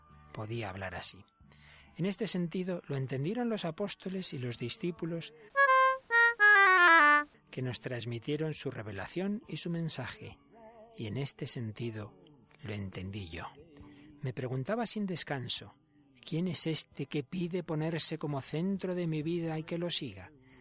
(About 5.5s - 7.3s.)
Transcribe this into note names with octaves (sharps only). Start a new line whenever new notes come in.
C#5
C5
A#4
G#4
G4
F#4
F4
E4
D4